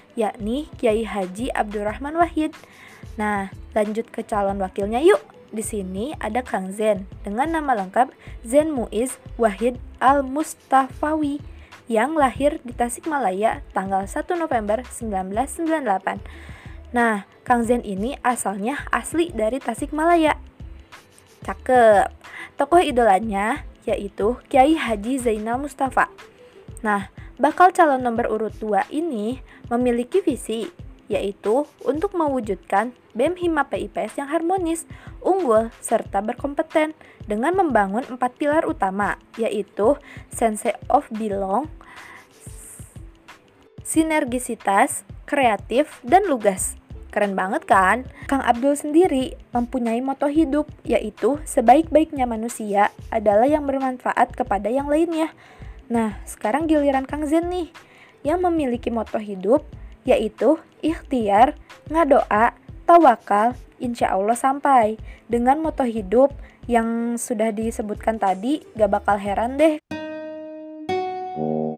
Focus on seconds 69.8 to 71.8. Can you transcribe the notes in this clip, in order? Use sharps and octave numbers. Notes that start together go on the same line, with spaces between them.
D#4
F#4
D#2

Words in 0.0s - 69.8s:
yakni Kiai Haji Abdurrahman Wahid. Nah, lanjut ke calon wakilnya yuk. Di sini ada Kang Zen dengan nama lengkap Zen Muiz Wahid Al-Mustafawi yang lahir di Tasikmalaya tanggal 1 November 1998. Nah, Kang Zen ini asalnya asli dari Tasikmalaya. Cakep. Tokoh idolanya yaitu Kiai Haji Zainal Mustafa. Nah, bakal calon nomor urut 2 ini memiliki visi yaitu untuk mewujudkan BEM Hima PIPS yang harmonis, unggul, serta berkompeten dengan membangun empat pilar utama, yaitu sense of belong, sinergisitas, kreatif, dan lugas. Keren banget kan? Kang Abdul sendiri mempunyai moto hidup, yaitu sebaik-baiknya manusia adalah yang bermanfaat kepada yang lainnya. Nah, sekarang giliran Kang Zen nih, yang memiliki moto hidup yaitu ikhtiar, ngadoa, tawakal, insya Allah sampai. Dengan moto hidup yang sudah disebutkan tadi, gak bakal heran deh